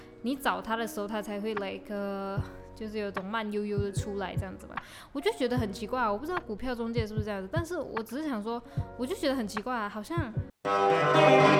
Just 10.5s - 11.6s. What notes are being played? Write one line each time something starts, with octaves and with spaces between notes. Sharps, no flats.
G2
G2 E3
D3
D3 G3 D#4
C4
F#2 D3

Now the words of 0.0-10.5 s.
你找他的时候，他才会 like。就是有种慢悠悠的出来这样子嘛，我就觉得很奇怪，我不知道股票中介是不是这样子，但是我只是想说，我就觉得很奇怪啊，好像